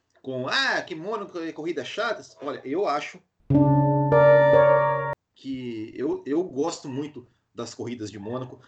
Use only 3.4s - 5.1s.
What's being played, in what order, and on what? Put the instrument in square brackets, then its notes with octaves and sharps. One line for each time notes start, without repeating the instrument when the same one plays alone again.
[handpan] C#3 D4
[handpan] A#4 [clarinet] D5
[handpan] A#4 C#5